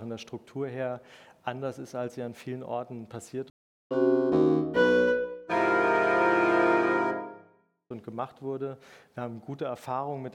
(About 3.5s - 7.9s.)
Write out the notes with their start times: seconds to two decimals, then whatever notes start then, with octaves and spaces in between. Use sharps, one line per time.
3.91 C3 C#4 F#4
4.31 D#2
4.75 B1 B4 C#5
5.50 G#2 C3 F3 E4 A#4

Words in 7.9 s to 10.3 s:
und gemacht wurde. Wir haben gute Erfahrungen mit